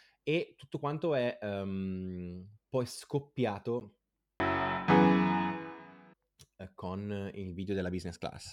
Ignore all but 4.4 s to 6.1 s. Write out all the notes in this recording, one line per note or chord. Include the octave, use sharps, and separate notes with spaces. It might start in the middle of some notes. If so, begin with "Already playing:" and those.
Already playing: F#1 F#2 F#3 E4
F#2 E3 B3 G#4